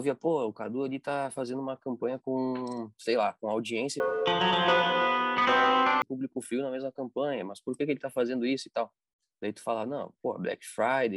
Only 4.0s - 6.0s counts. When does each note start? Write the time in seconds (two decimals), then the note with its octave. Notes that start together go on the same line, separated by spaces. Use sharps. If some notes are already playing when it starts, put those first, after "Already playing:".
Already playing: A4 C5 F5 A#5 C#6
4.27 F3
4.41 F#3
4.53 F3
4.67 B3 D#4 G4 C5
5.38 B3
5.47 C4 D#4 F#4 B4 D#5 F#5
5.86 D4